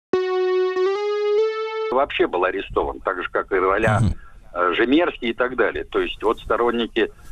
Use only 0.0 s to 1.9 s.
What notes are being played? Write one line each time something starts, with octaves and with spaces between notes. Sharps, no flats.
F#4
F#4
G4
G#4
A4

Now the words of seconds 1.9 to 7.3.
вообще был арестован, так же, как и Роля э, Жемерский и так далее. То есть вот сторонники